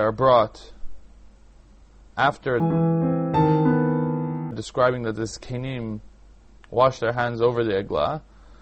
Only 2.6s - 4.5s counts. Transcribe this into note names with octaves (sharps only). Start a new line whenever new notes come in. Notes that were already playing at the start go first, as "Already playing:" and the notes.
Already playing: E3 G#3 G#5
E3
C4
D#3 A5
B3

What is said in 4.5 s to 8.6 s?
describing that this Kenim wash their hands over the Eglah.